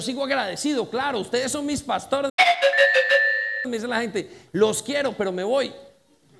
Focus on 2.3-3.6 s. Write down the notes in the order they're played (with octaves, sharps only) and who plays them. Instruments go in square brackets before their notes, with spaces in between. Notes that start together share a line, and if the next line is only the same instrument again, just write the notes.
[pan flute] F#5
F5
C#5
[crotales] A6
[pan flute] C#5 [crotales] A#6
[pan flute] C5
[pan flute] C#5 [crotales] A6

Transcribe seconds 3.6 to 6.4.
me dice la gente, los quiero, pero me voy.